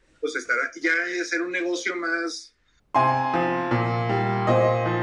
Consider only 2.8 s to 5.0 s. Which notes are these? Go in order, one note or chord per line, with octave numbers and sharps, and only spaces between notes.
C3 G#5 C6
F3
A#2
G3
A#2 C5 D#5
F3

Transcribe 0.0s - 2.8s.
pues estará, ya de ser un negocio más,